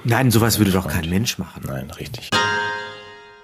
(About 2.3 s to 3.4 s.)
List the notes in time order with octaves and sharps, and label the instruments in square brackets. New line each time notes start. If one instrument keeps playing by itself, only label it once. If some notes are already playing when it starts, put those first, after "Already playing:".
[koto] G#4 C5 F5 A#5